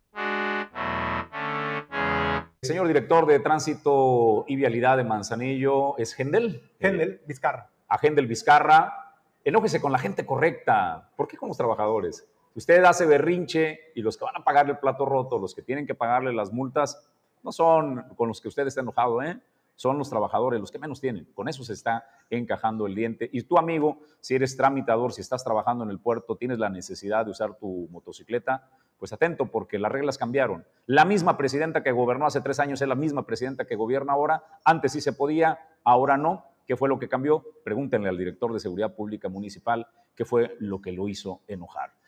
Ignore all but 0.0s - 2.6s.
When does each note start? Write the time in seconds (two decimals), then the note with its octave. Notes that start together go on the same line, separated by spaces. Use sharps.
0.15 G#3 D4 F#4
0.73 E2 B2 F#3 A3
1.31 D3 A3 C#4
1.91 E2 C#3 G#3 C#4 G#4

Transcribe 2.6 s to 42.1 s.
señor director de Tránsito y Vialidad de Manzanillo, ¿es Gendel? Gendel Vizcarra. a Gendel Vizcarra, enójese con la gente correcta. ¿Por qué con los trabajadores? Usted hace berrinche y los que van a pagarle el plato roto, los que tienen que pagarle las multas, no son con los que usted está enojado, ¿eh? Son los trabajadores, los que menos tienen. Con eso se está encajando el diente. Y tú, amigo, si eres tramitador, si estás trabajando en el puerto, tienes la necesidad de usar tu motocicleta, pues atento porque las reglas cambiaron. La misma presidenta que gobernó hace tres años es la misma presidenta que gobierna ahora. Antes sí se podía, ahora no. ¿Qué fue lo que cambió? Pregúntenle al director de Seguridad Pública Municipal qué fue lo que lo hizo enojar.